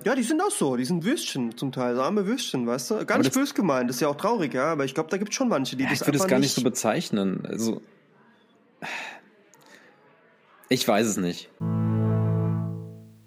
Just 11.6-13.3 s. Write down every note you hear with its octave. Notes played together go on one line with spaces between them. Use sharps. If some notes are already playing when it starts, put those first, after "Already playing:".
Already playing: A2 E3 A3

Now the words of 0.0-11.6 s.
Ja, die sind auch so, die sind Würstchen zum Teil, so arme Würstchen, weißt du? Gar nicht bös gemeint, das ist ja auch traurig, ja, aber ich glaube, da gibt es schon manche, die ja, das Ich würde es gar nicht so bezeichnen. Also. Ich weiß es nicht.